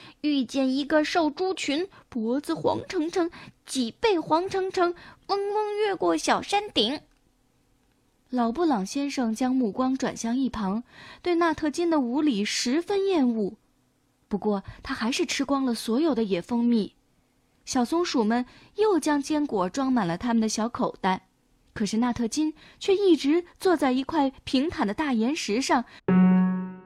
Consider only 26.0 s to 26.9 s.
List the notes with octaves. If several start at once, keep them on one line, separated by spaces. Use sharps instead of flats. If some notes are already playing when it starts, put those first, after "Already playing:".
F#3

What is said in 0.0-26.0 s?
遇见一个瘦猪群，脖子黄澄澄，脊背黄澄澄。嗡嗡，越过小山顶。老布朗先生将目光转向一旁，对纳特金的无礼十分厌恶。不过他还是吃光了所有的野蜂蜜。小松鼠们又将坚果装满了他们的小口袋。可是纳特金却一直坐在一块平坦的大岩石上，